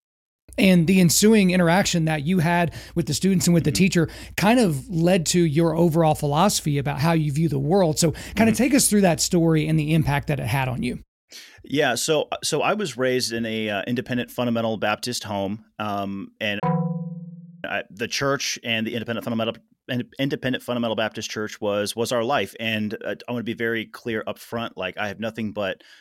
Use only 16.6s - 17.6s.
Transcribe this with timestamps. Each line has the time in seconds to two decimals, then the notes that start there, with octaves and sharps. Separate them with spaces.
16.63 D#3 F3 F#5 B5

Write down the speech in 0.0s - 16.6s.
And the ensuing interaction that you had with the students and with the mm-hmm. teacher kind of led to your overall philosophy about how you view the world so kind mm-hmm. of take us through that story and the impact that it had on you yeah, so so I was raised in a uh, independent fundamental Baptist home, um, and